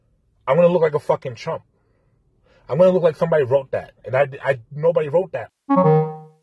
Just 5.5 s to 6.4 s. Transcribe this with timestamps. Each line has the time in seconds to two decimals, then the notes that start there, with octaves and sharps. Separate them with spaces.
5.70 C#4
5.77 F#3
5.84 D#3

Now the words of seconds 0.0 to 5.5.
I'm gonna look like a fucking chump. I'm gonna look like somebody wrote that. And I, I nobody wrote that.